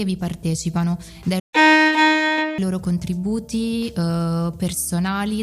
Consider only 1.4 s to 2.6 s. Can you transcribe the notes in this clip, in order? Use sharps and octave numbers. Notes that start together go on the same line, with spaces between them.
D#4
D#4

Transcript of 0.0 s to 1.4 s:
vi partecipano, dai